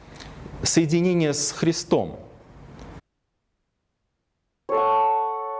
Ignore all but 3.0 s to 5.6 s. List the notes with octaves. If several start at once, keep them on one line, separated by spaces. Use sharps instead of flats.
A4 C#5 F#5 C#6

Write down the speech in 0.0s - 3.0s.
соединение с Христом.